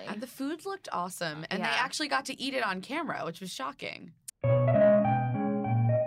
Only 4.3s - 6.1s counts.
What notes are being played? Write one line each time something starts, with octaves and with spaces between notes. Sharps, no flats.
B2 C#5
E5
G#3 C#4 D#5
B2 G5
G#3 C#4
A#2 G5
D#5